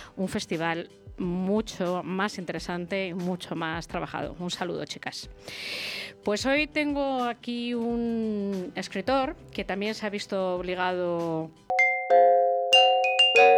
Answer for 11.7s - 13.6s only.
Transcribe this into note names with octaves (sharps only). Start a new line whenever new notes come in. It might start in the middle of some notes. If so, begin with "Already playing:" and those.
Already playing: C5 F#5
C7
G#4 C5 F5
C5 F#5 F7
D#7
F7
A#4 C#5 F#5 D#7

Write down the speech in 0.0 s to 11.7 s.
un festival mucho más interesante y mucho más trabajado. Un saludo, chicas. Pues hoy tengo aquí un escritor que también se ha visto obligado